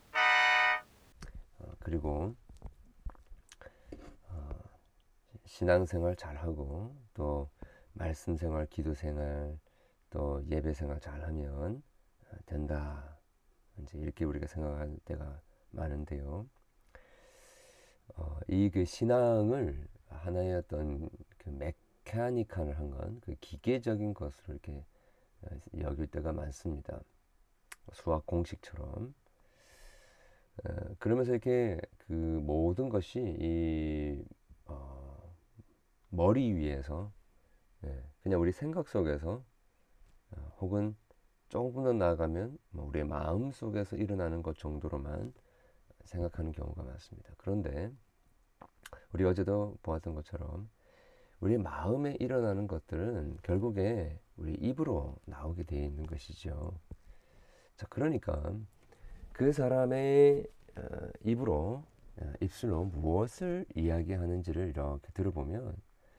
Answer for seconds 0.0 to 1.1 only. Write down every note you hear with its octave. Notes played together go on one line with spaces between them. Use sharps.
D#4 A4 D5 D#5 F#5 B5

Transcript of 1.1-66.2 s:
어, 그리고 어, 신앙생활 잘하고 또 말씀생활, 기도생활, 또 예배생활 잘하면 어, 된다. 이제 이렇게 우리가 생각할 때가 많은데요. 어, 이그 신앙을 하나의 어떤 그 메카니컬한 건 그 기계적인 것으로 이렇게 어, 여길 때가 많습니다. 수학 공식처럼. 어, 그러면서 이렇게 그 모든 것이 이 어, 머리 위에서 예, 그냥 우리 생각 속에서 어, 혹은 조금 더 나아가면 뭐 우리의 마음 속에서 일어나는 것 정도로만 생각하는 경우가 많습니다. 그런데 우리 어제도 보았던 것처럼 우리 마음에 일어나는 것들은 결국에 우리 입으로 나오게 되어 있는 것이죠. 자, 그러니까 그 사람의 어, 입으로 어, 입술로 무엇을 이야기하는지를 이렇게 들어보면